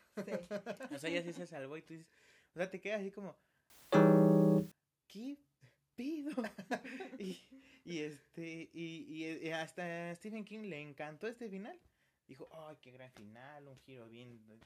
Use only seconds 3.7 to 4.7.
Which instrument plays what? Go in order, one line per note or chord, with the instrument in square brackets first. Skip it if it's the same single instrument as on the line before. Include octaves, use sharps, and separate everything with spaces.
[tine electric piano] E3 G3 D#4 G4 G#4 C#5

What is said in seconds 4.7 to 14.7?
¿qué pido? y, y este, y, y, hasta Stephen King le encantó este final. Dijo, ay, qué gran final, un giro bien.